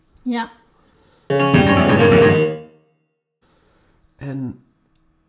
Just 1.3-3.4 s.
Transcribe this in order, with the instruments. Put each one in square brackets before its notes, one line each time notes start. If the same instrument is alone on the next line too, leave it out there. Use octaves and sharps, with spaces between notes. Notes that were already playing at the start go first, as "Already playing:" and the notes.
Already playing: [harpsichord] C#3
C#4
[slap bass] E2 G#2 [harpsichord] G3
[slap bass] G2
[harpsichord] C#4
[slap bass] E2
[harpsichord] C#2 [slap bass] G2
[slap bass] G2 [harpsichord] A#3
[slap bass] E2
[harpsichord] D#2
[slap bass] G2
[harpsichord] D#2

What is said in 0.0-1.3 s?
Ja,